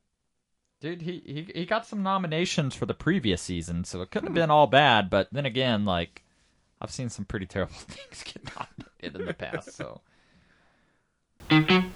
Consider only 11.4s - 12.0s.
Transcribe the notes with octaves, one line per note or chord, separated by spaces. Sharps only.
D#3
F#3